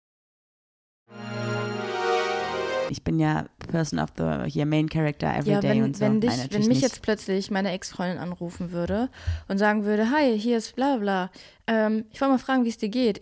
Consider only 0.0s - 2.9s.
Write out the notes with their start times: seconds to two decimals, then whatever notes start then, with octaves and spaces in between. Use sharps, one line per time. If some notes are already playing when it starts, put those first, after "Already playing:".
1.06 A#2 G#3 F6
1.69 F#4 G4 A#4 D#5 F#5
2.33 E2 C5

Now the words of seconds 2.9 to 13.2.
Ich bin ja Person of the hier Main Character every ja, day wenn, und so. wenn, dich, Nein, wenn mich nicht. jetzt plötzlich meine Ex-Freundin anrufen würde und sagen würde, hi, hier ist bla bla bla, ähm, ich wollte mal fragen, wie es dir geht.